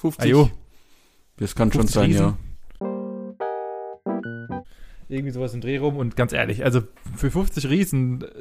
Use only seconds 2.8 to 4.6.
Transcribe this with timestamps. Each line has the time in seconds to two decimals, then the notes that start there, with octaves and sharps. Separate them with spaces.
2.81 G3 A#3 C5
3.40 G4 A#4 D#5 F#5 G#5
4.06 G3 A#3 B3 E4 G4
4.23 A#2 F#6
4.49 C#2 F#2 B3 B4 G5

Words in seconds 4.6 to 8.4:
Irgendwie sowas im Dreh rum und ganz ehrlich, also für 50 Riesen